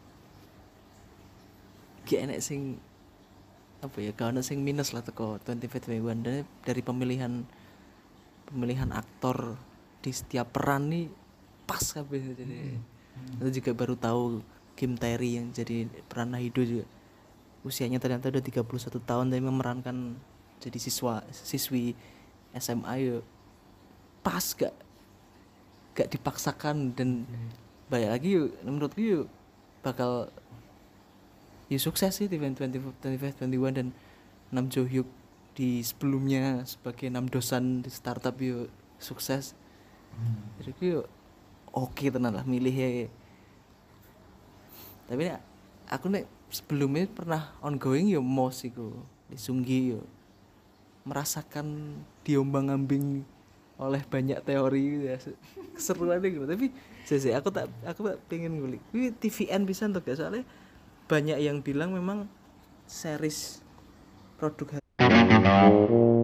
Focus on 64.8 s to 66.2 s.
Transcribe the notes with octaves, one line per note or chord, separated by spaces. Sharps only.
F#2 B2
A2
A#2
A2
G2
G#2
A#2